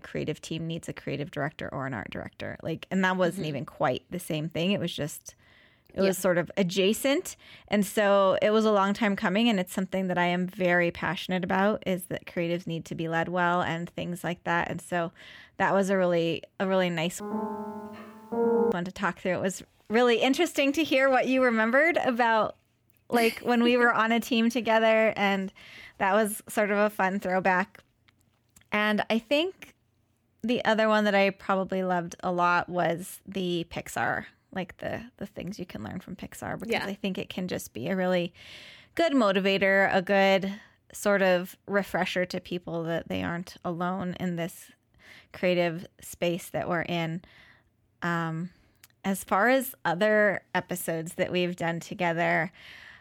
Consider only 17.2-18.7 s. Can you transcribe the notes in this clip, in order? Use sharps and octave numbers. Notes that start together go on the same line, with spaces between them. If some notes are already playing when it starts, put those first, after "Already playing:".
Already playing: G#3
A3
A#3
A3
G#3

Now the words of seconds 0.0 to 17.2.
creative team needs a creative director or an art director. Like and that wasn't mm-hmm. even quite the same thing. It was just it was sort of adjacent. And so it was a long time coming and it's something that I am very passionate about is that creatives need to be led well and things like that. And so that was a really a really nice